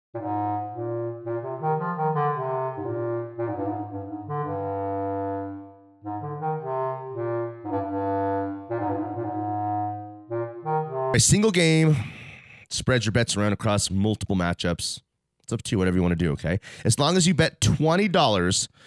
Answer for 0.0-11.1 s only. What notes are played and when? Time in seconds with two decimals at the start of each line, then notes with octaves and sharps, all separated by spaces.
0.14 A#2
0.18 G#2
0.72 A#2
1.25 A#2
1.43 C3
1.61 D#3
1.79 F3
1.97 D#3
2.14 D3
2.31 C3
2.77 G#2
2.85 A#2
3.38 A#2
3.48 G#2
3.57 G2
3.66 G#2
3.91 G2
4.10 G#2
4.27 D3
4.44 G2
6.04 G#2
6.21 D3
6.39 D#3
6.57 C3
7.11 A#2
7.64 G#2
7.71 G2
7.86 G2
8.70 A#2
8.80 G#2
8.88 G2
8.97 G#2
9.15 A#2
9.24 G#2
10.30 A#2
10.65 D#3
10.83 C3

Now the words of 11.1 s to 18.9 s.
a single game, spread your bets around across multiple matchups. It's up to you, whatever you want to do, okay? As long as you bet $20